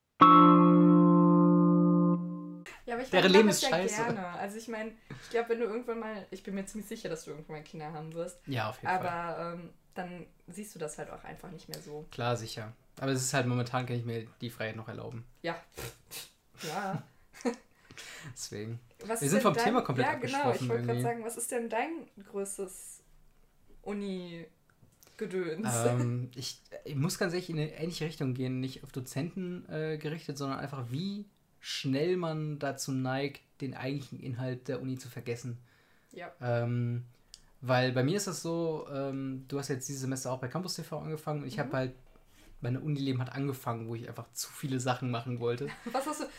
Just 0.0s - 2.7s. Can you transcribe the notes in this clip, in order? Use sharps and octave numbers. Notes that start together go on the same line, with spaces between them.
F3 D4 C#6 E6